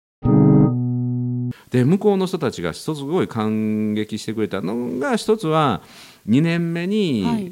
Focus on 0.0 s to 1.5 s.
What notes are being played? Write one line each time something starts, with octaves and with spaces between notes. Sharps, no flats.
B2 D3 G3 C4 D#4 G#4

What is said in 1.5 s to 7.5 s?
で向こうの人たちが一つすごい感激してくれたのが一つは 2年目にはい。